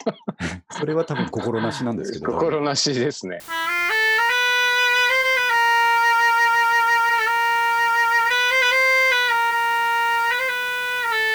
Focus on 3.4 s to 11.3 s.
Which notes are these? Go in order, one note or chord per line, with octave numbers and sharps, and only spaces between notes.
E4
F4
A4
A#4
B4
C5
C5
B4
A#4
A#4
A4
A#4
B4
C5
B4
C5
B4
A#4
A#4
B4
C5
B4
A#4
A4